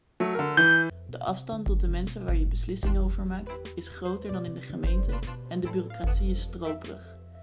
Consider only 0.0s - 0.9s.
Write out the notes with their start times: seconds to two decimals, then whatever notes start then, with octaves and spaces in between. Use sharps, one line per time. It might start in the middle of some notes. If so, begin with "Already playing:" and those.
0.20 F#3 A3
0.35 D3 A#4
0.57 E3 G6